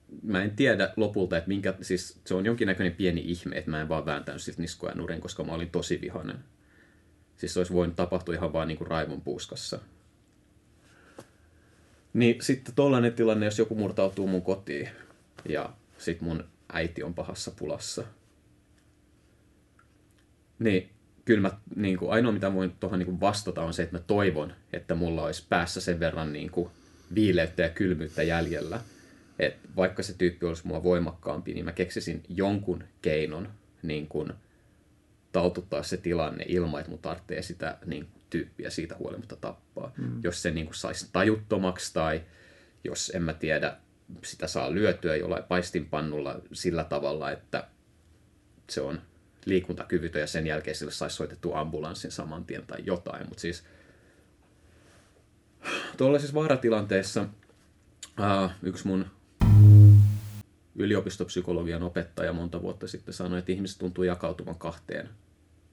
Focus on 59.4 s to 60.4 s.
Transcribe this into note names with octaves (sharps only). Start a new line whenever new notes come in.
G#2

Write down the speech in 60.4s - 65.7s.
yliopistopsykologian opettaja monta vuotta sitten sanoi, että ihmiset tuntuu jakautuvan kahteen